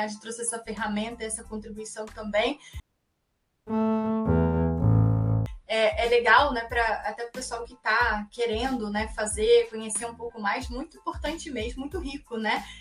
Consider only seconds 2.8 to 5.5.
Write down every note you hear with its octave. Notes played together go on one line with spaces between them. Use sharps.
A3
E2
A1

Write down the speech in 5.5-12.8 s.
É, é legal, né? Para até o pessoal que está querendo, né? Fazer, conhecer um pouco mais, muito importante mesmo, muito rico, né?